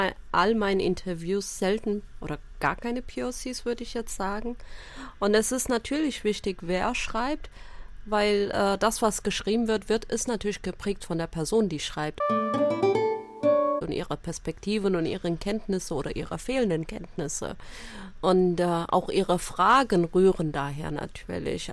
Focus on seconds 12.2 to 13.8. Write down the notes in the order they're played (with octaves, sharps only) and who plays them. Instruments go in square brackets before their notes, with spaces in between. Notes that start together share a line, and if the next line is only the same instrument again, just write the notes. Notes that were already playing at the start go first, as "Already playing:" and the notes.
Already playing: [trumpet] D5
[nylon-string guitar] A3
C#4
D4
E4
G4
A4
[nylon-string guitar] D4 [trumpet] C#5